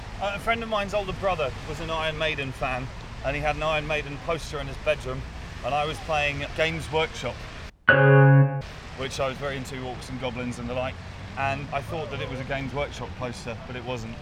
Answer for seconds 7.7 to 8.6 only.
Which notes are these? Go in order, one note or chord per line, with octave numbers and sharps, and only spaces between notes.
C#3 G#4 C5 C#5 F#6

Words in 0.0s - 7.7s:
Uh, a friend of mine's older brother was an Iron Maiden fan, and he had an Iron Maiden poster in his bedroom, and I was playing Games Workshop,